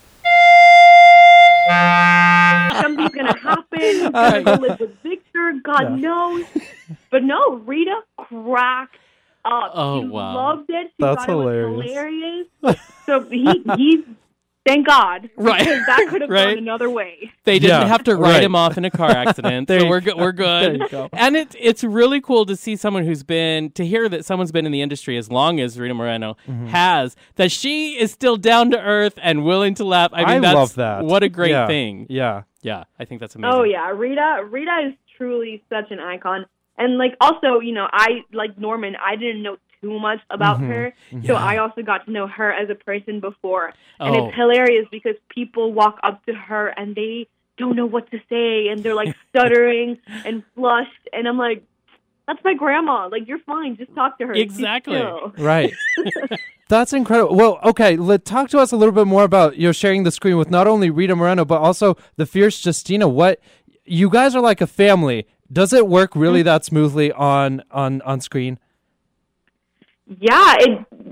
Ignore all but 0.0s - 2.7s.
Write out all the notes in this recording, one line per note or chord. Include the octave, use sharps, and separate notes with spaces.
F5
F3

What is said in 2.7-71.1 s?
Something's gonna happen. He's gonna go live with Victor. God Yeah. knows. But no, Rita cracked up. Oh, she wow. loved it. She That's thought it hilarious. was hilarious. So he he thank God. Right. Because that could have Right. gone another way. They didn't Yeah, have to write right. him off in a car accident. There so we're good. We're good. go. And it's it's really cool to see someone who's been to hear that someone's been in the industry as long as Rita Moreno Mm-hmm. has that she is still down to earth and willing to laugh. I mean, I that's, love that. What a great Yeah. thing. Yeah. Yeah, I think that's amazing. Oh yeah, Rita. Rita is truly such an icon. And like also, you know, I like Norman, I didn't know too much about Mhm. her. Mhm. So I also got to know her as a person before. And Oh. it's hilarious because people walk up to her and they don't know what to say and they're like stuttering and flushed and I'm like that's my grandma. Like you're fine. Just talk to her. Exactly. Right. That's incredible. Well, okay, let talk to us a little bit more about you know sharing the screen with not only Rita Moreno but also the fierce Justina. What you guys are like a family. Does it work Mm-hmm. really that smoothly on on on screen? Yeah, it